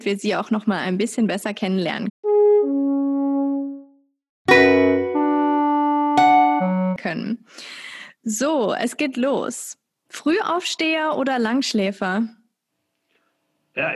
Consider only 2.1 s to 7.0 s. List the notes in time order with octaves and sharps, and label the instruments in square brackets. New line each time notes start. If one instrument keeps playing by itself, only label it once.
[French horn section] G#4
C#4
[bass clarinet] F#2 [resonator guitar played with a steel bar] F#4 B4
[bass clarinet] D4
[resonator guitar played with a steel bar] F#5
[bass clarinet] F#3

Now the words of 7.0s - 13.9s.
können. So, es geht los. Frühaufsteher oder Langschläfer? Ja,